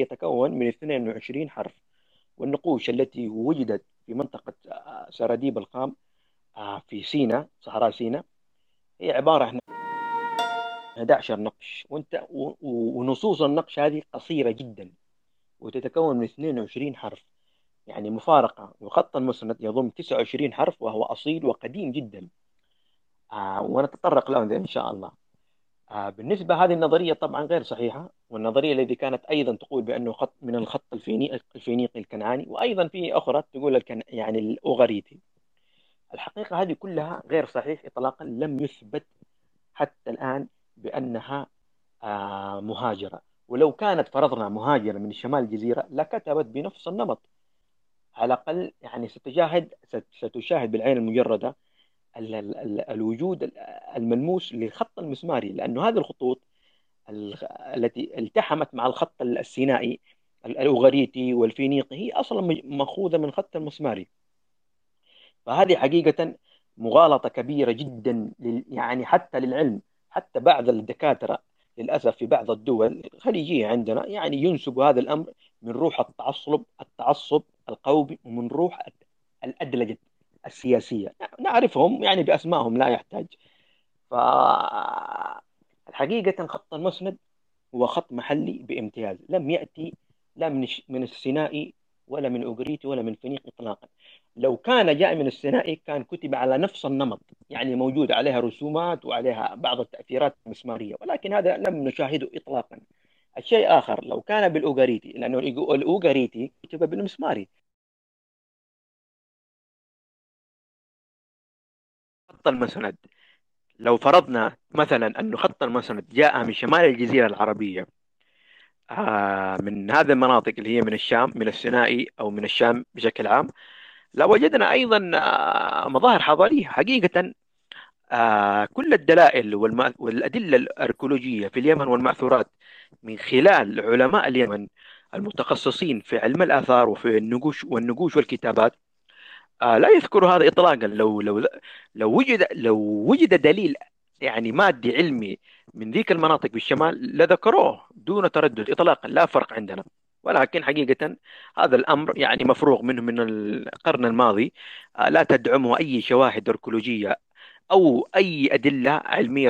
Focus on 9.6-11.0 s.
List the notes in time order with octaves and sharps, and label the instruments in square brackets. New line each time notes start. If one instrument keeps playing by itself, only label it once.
[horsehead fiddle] A#4
[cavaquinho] F5